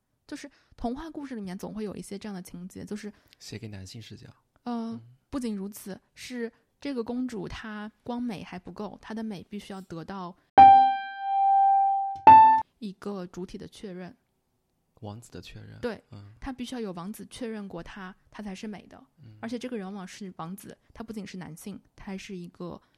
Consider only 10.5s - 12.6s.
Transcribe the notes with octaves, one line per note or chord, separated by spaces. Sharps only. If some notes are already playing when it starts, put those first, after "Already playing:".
G5
A5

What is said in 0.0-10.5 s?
就是童话故事里面总会有一些这样的情节，就是写给男性视角。呃，不仅如此，是这个公主她光美还不够，她的美必须要得到